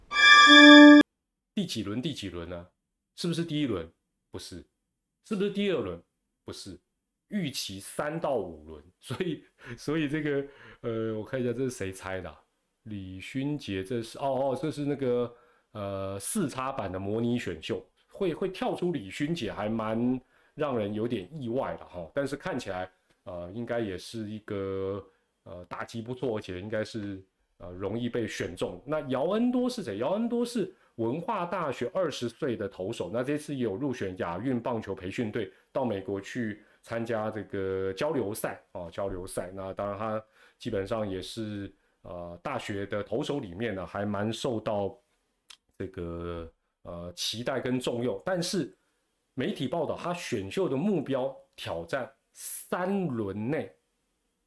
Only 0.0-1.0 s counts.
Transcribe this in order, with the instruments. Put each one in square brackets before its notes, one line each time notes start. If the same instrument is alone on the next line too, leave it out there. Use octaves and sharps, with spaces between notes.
[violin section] D6 G#6 A6
[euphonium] D4